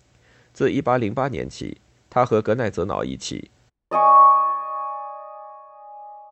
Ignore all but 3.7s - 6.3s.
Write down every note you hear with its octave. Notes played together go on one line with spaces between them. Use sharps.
D5 D#5 G#5 C#6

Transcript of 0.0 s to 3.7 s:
自1808年起，他和格奈泽瑙一起，